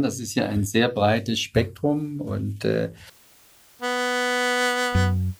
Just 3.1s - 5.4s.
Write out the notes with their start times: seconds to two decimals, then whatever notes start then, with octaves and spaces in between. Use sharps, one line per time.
3.82 B3
4.95 F#2